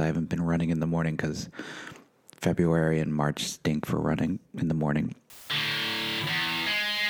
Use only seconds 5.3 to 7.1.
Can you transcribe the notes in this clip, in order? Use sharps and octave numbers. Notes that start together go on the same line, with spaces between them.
A2 D3
E2
G#3